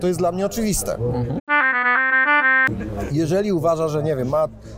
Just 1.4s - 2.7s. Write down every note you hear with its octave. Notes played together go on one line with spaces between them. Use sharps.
D4
C4
B3
B3
C4
C4
D4
C4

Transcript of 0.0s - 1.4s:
To jest dla mnie oczywiste.